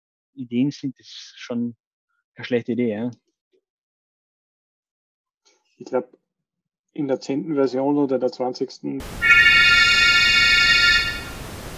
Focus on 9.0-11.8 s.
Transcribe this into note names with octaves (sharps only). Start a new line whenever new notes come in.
F6 A6 A#6 C#7 D#7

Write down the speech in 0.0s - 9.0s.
Ideen sind, das ist schon keine schlechte Idee. Ja? Ich glaube, in der 10. Version oder der 20.